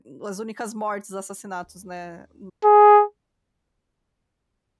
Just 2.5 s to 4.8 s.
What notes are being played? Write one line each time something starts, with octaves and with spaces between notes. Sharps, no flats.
G#4